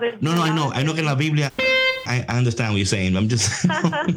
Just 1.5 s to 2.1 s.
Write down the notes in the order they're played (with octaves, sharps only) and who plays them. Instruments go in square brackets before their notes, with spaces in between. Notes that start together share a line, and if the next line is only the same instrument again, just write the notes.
[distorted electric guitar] C5